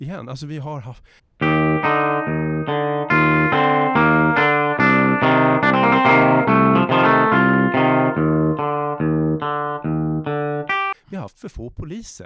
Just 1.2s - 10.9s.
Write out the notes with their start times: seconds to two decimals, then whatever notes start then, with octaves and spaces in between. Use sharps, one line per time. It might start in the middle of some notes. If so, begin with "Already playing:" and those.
1.41 D#2 G4
1.84 D3 D#4
2.27 D#2
2.68 D3
3.10 D#2 F4
3.52 D3 C4
3.95 D#2 A#3
4.36 D3 D4
4.79 C2 D4
5.22 C3 D#3
5.63 C2 D4
5.73 C4
5.83 A#3
5.92 C4
6.05 C3 D#3 A#3
6.47 C2 A3
6.75 F3
6.89 C3 D#3 F3
7.04 A3
7.32 C2 F4
7.74 C3 D#3
8.17 D#2
8.59 D3
9.00 D#2
9.42 D3
9.84 D#2
10.26 D3
10.69 G4